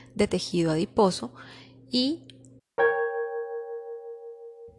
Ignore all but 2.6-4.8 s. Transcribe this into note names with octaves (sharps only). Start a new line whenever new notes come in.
A#4 C#5 G5 G#6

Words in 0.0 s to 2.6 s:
de tejido adiposo y